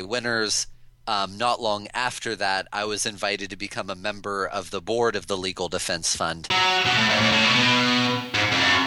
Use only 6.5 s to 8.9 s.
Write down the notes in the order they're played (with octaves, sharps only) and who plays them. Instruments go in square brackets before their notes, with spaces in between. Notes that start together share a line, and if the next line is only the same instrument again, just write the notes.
[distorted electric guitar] F#3
B2
A2
G#2
A2
A2
B2
B2
G#2
F2
F#2